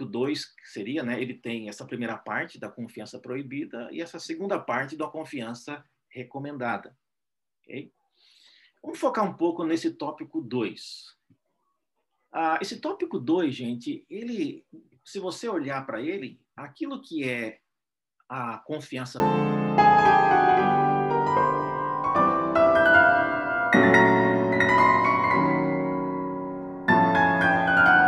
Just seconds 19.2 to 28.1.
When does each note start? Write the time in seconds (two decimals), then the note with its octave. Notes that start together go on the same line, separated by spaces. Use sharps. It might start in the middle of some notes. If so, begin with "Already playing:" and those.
Already playing: D3 F3 G#3 C4 A4 A5
19.78 G#4 G#5
19.98 G#5
20.05 G4 G5
20.31 F#4 F#5
20.49 F#5
20.57 D3 G3 B3 G4 G5
21.10 A#4 A#5
21.27 B5
21.37 C5 C6
22.04 C#6
22.15 E3 G3 C4 D5 D6
22.55 E5 E6
22.75 G6
22.85 F#6
22.94 F5 F6
23.73 A#2 F#3 A3 C#4 A#6
23.83 A6
23.94 A#5 A#6
24.52 B6
24.60 A#6
24.69 B5 B6
24.78 C6 C7
25.04 C#6 C#7
25.24 C7
25.31 D#3 F#3 A#3 C#4 B5 B6
26.88 A2 F3 A3 C#4 A5 A6
27.15 G#5 G#6
27.41 G5 G6
27.67 F#6
27.77 F6
27.86 F#5 F#6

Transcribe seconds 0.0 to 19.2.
2 seria, né, ele tem essa primeira parte da confiança proibida e essa segunda parte da confiança recomendada. Okay? Vamos focar um pouco nesse tópico 2. Ah, esse tópico 2, gente, ele, se você olhar para ele, aquilo que é a confiança